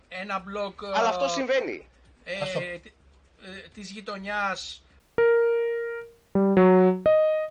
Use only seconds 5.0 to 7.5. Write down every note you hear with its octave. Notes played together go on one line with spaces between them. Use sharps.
A#4
G3
F#3
D#5